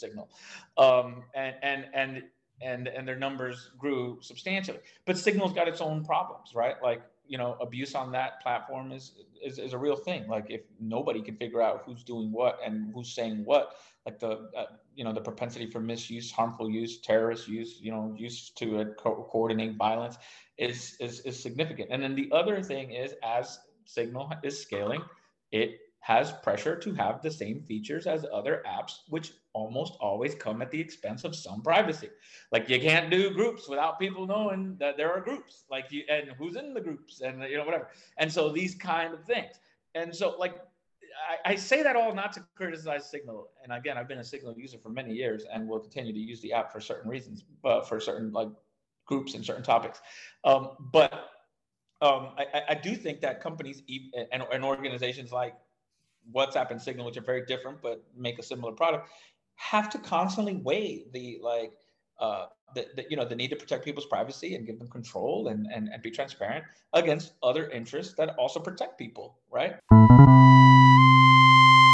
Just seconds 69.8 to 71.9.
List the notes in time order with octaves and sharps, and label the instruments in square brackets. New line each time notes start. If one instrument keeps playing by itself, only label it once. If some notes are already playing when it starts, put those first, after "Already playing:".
[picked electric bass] A2 [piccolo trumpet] B5
[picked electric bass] B2
C#3
[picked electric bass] C3 [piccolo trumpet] B5
[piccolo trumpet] C6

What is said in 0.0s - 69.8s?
Signal, um, and and and and and their numbers grew substantially. But Signal's got its own problems, right? Like you know, abuse on that platform is, is is a real thing. Like if nobody can figure out who's doing what and who's saying what, like the uh, you know the propensity for misuse, harmful use, terrorist use, you know, use to uh, co- coordinate violence is, is is significant. And then the other thing is, as Signal is scaling, it has pressure to have the same features as other apps, which almost always come at the expense of some privacy. Like you can't do groups without people knowing that there are groups, like you and who's in the groups, and you know whatever. And so these kind of things. And so like I, I say that all not to criticize Signal. And again, I've been a Signal user for many years and will continue to use the app for certain reasons, but for certain like groups and certain topics. Um, but um, I, I, do think that companies and, and organizations like WhatsApp and Signal, which are very different but make a similar product, have to constantly weigh the like uh, the, the, you know the need to protect people's privacy and give them control and, and and be transparent against other interests that also protect people right?